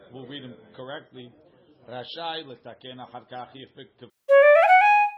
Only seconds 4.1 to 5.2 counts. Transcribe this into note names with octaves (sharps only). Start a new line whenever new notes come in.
C#5
D5
E5
G#5
F#5
G#5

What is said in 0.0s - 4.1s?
will read him correctly. Rashai letaken achar kach to